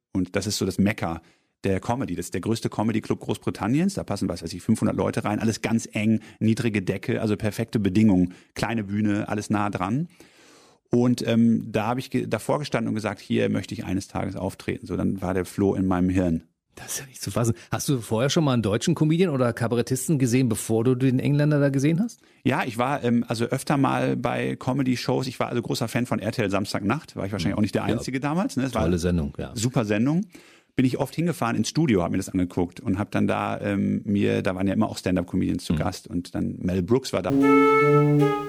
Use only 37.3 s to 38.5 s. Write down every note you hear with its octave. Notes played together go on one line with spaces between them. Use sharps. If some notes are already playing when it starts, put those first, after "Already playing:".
Already playing: C#3
A4
D3
G#4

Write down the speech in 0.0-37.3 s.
Und das ist so das Mekka der Comedy. Das ist der größte Comedy Club Großbritanniens. Da passen, was weiß ich, 500 Leute rein. Alles ganz eng, niedrige Decke, also perfekte Bedingungen. Kleine Bühne, alles nah dran. Und ähm, da habe ich davor gestanden und gesagt, hier möchte ich eines Tages auftreten. So, dann war der Floh in meinem Hirn. Das ist ja nicht zu fassen. Hast du vorher schon mal einen deutschen Comedian oder Kabarettisten gesehen, bevor du den Engländer da gesehen hast? Ja, ich war ähm, also öfter mal bei Comedy-Shows. Ich war also großer Fan von RTL Samstagnacht. War ich wahrscheinlich auch nicht der Einzige damals. Ne? Es war Tolle Sendung, ja. super Sendung. Bin ich oft hingefahren ins Studio, habe mir das angeguckt und habe dann da ähm, mir, da waren ja immer auch Stand-up-Comedians zu Gast und dann Mel Brooks war da